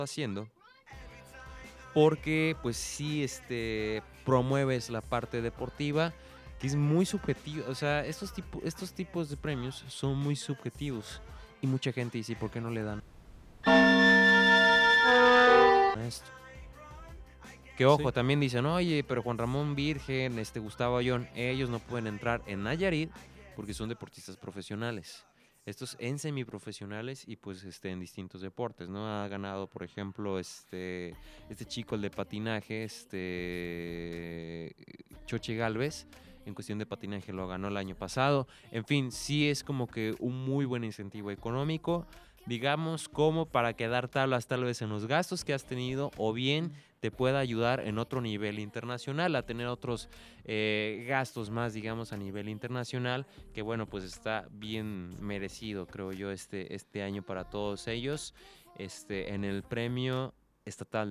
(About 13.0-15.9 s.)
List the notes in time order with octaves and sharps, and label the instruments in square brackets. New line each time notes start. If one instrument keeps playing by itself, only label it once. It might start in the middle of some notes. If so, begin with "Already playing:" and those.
[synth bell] G3 C4 E5 [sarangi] A#4 [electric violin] A6
[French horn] B3 [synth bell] G#6
[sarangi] G4 [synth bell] A#4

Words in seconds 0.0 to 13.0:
haciendo. Porque pues sí este, promueves la parte deportiva, es muy subjetivo. O sea, estos, tipo, estos tipos de premios son muy subjetivos. Y mucha gente dice, ¿por qué no le dan